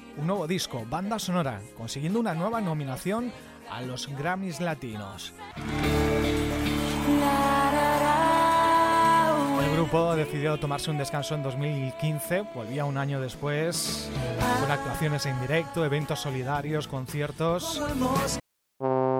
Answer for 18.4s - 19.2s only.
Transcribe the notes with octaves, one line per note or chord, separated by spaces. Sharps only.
C3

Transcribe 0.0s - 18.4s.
un nuevo disco, Banda Sonora, consiguiendo una nueva nominación a los Grammys Latinos. Grupo decidió tomarse un descanso en 2015, volvía un año después, con actuaciones en directo, eventos solidarios, conciertos,